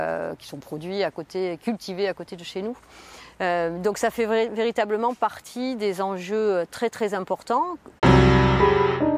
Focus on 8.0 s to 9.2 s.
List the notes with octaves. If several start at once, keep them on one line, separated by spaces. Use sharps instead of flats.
C2 F2 C3 F#3
G4 G#4 B5
D4 D#4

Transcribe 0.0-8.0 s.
qui sont produits à côté, cultivés à côté de chez nous. donc ça fait véritablement partie des enjeux très très importants